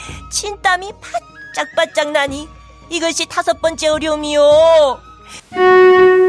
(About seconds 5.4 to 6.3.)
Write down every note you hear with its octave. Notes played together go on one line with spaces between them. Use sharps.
F#4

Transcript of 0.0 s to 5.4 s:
진땀이 바짝바짝 나니 이것이 다섯 번째 어려움이요.